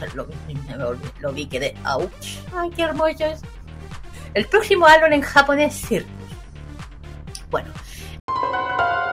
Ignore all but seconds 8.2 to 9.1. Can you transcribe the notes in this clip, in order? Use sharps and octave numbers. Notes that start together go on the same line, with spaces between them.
C6
B5
C5 C6
F#5 F#6
F#6
F5 F6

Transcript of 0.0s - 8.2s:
Lo, lo- lo vi que de ouch. Ay, qué hermosos. El próximo álbum en japonés Circus. Bueno,